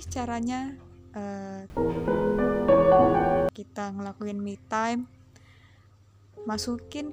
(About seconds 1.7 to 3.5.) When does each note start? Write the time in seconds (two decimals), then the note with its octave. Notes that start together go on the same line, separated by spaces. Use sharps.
1.77 E2 A#4
2.07 G#3 B4
2.38 B3 D5
2.68 E2 C#5
2.92 F#5
2.99 E2
3.14 G5